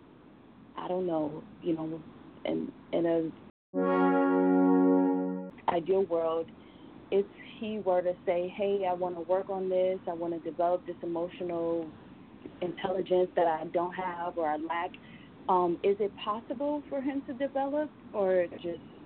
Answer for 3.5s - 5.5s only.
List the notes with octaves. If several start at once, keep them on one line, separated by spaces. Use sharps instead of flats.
F#3 C#4 A#4